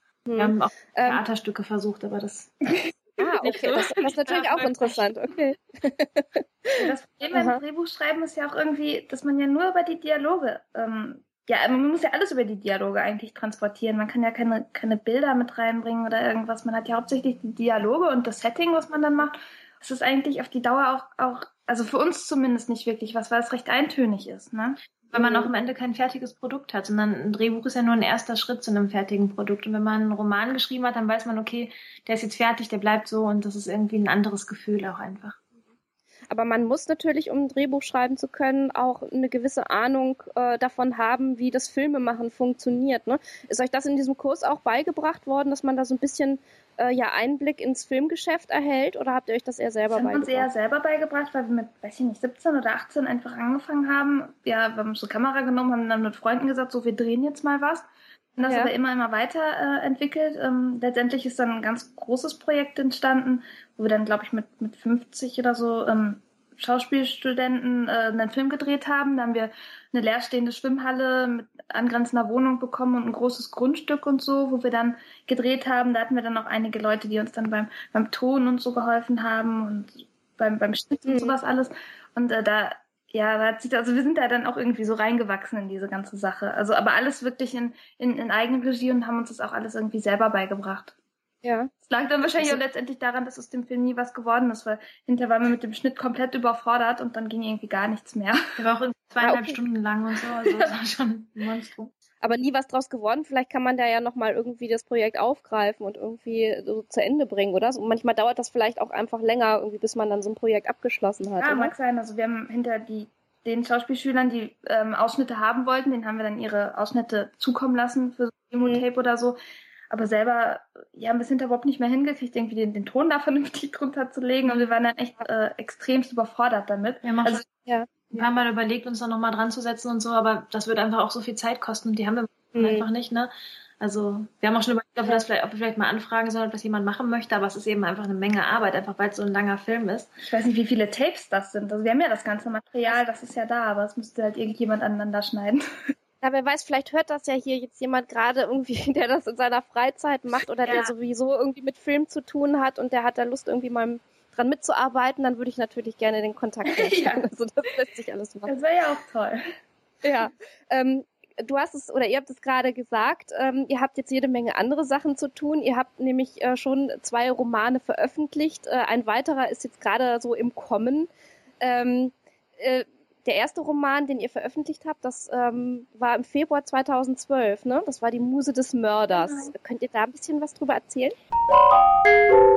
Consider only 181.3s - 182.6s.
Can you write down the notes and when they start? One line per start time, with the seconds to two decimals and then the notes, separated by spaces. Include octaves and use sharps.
181.32 A#5
181.49 C#5 D5 F#5 B5 C6
181.71 F5 G5 D#6
182.05 G#4 F5 G#6 C7
182.29 G4 B4 C5 A5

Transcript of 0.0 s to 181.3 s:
Hm. Wir haben auch ähm, Theaterstücke versucht, aber das. ah, okay, das, das ist natürlich auch interessant, okay. das Problem beim Drehbuchschreiben ist ja auch irgendwie, dass man ja nur über die Dialoge, ähm, ja, man muss ja alles über die Dialoge eigentlich transportieren. Man kann ja keine, keine Bilder mit reinbringen oder irgendwas. Man hat ja hauptsächlich die Dialoge und das Setting, was man dann macht. Es ist eigentlich auf die Dauer auch, auch, also für uns zumindest nicht wirklich was, weil es recht eintönig ist, ne? Weil man auch am Ende kein fertiges Produkt hat, sondern ein Drehbuch ist ja nur ein erster Schritt zu einem fertigen Produkt. Und wenn man einen Roman geschrieben hat, dann weiß man, okay, der ist jetzt fertig, der bleibt so und das ist irgendwie ein anderes Gefühl auch einfach. Aber man muss natürlich, um ein Drehbuch schreiben zu können, auch eine gewisse Ahnung äh, davon haben, wie das Filmemachen funktioniert. Ne? Ist euch das in diesem Kurs auch beigebracht worden, dass man da so ein bisschen äh, ja Einblick ins Filmgeschäft erhält oder habt ihr euch das eher selber das beigebracht? Das haben uns eher selber beigebracht, weil wir mit, weiß ich nicht, 17 oder 18 einfach angefangen haben. Ja, wir haben so Kamera genommen, haben dann mit Freunden gesagt, so wir drehen jetzt mal was. Und das ja. aber immer, immer weiter äh, entwickelt. Ähm, letztendlich ist dann ein ganz großes Projekt entstanden, wo wir dann, glaube ich, mit, mit 50 oder so ähm, Schauspielstudenten äh, einen Film gedreht haben. Da haben wir eine leerstehende Schwimmhalle mit angrenzender Wohnung bekommen und ein großes Grundstück und so, wo wir dann gedreht haben. Da hatten wir dann auch einige Leute, die uns dann beim, beim Ton und so geholfen haben und beim, beim Schnitt mhm. und sowas alles. Und äh, da, ja, da hat sich, also wir sind da dann auch irgendwie so reingewachsen in diese ganze Sache. Also aber alles wirklich in, in, in Eigenregie und haben uns das auch alles irgendwie selber beigebracht. Ja. Es lag dann wahrscheinlich also, auch letztendlich daran, dass aus dem Film nie was geworden ist, weil hinterher waren wir mit dem Schnitt komplett überfordert und dann ging irgendwie gar nichts mehr. Der war auch irgendwie zweieinhalb okay. Stunden lang und so, also das war schon ein Monstrum. Aber nie was draus geworden. Vielleicht kann man da ja nochmal irgendwie das Projekt aufgreifen und irgendwie so zu Ende bringen, oder? Und manchmal dauert das vielleicht auch einfach länger, irgendwie, bis man dann so ein Projekt abgeschlossen hat. Ja, oder? mag sein. Also wir haben hinter die den Schauspielschülern, die ähm, Ausschnitte haben wollten, den haben wir dann ihre Ausschnitte zukommen lassen für so Demo-Tape mhm. oder so aber selber, ja, haben wir es hinterher überhaupt nicht mehr hingekriegt, irgendwie den, den Ton da vernünftig drunter zu legen und wir waren dann echt äh, extremst überfordert damit. Ja, also, ja. Wir haben mal überlegt, uns da nochmal dran zu setzen und so, aber das würde einfach auch so viel Zeit kosten. Die haben wir mhm. einfach nicht, ne? Also wir haben auch schon überlegt, ob wir das vielleicht, ob wir vielleicht mal anfragen sollen, ob das jemand machen möchte, aber es ist eben einfach eine Menge Arbeit, einfach weil es so ein langer Film ist. Ich weiß nicht, wie viele Tapes das sind. Also wir haben ja das ganze Material, das ist ja da, aber es müsste halt irgendjemand aneinander schneiden. Ja, wer weiß, vielleicht hört das ja hier jetzt jemand gerade irgendwie, der das in seiner Freizeit macht oder ja. der sowieso irgendwie mit Film zu tun hat und der hat da Lust, irgendwie mal dran mitzuarbeiten, dann würde ich natürlich gerne den Kontakt herstellen. ja. Also das lässt sich alles machen. Das wäre ja auch toll. Ja. Ähm, du hast es oder ihr habt es gerade gesagt, ähm, ihr habt jetzt jede Menge andere Sachen zu tun. Ihr habt nämlich äh, schon zwei Romane veröffentlicht. Äh, ein weiterer ist jetzt gerade so im Kommen. Ähm, äh, der erste Roman, den ihr veröffentlicht habt, das ähm, war im Februar 2012, ne? Das war die Muse des Mörders. Mhm. Könnt ihr da ein bisschen was drüber erzählen?